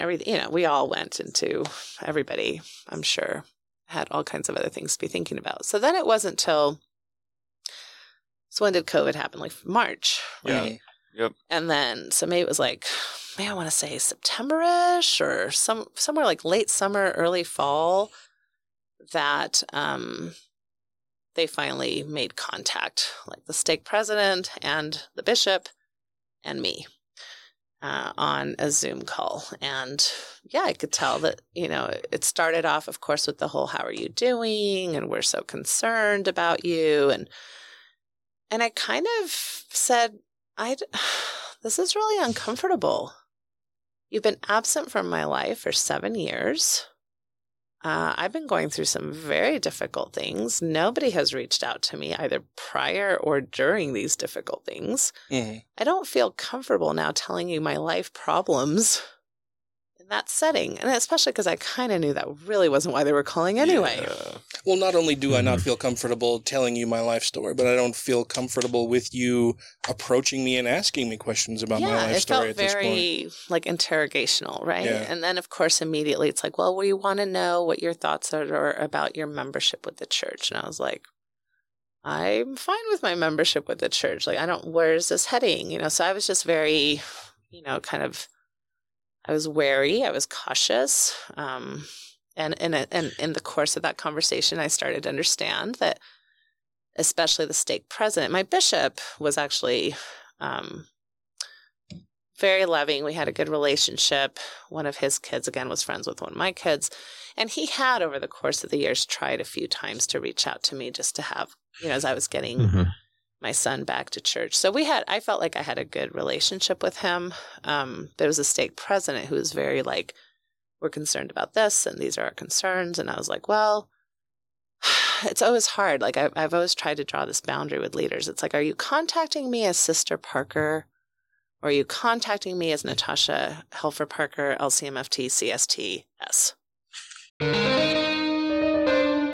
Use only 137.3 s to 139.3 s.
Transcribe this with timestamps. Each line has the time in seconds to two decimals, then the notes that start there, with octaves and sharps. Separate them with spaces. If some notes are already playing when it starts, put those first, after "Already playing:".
137.41 D3 A#4
137.53 G#3 A#4
137.65 C4 C5
137.77 D#4 D#5
137.95 D#4
138.50 D5
138.61 D#5
138.74 D5
138.87 D4 C5